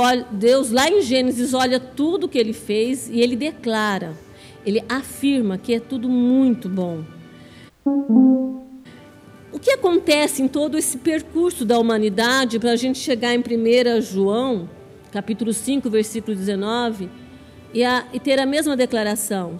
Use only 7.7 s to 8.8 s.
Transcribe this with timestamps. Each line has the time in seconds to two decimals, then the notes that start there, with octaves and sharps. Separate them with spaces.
7.86 C#4
8.09 A3
8.16 C4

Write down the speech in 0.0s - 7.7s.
Deus lá em Gênesis olha tudo que ele fez e ele declara, ele afirma que é tudo muito bom.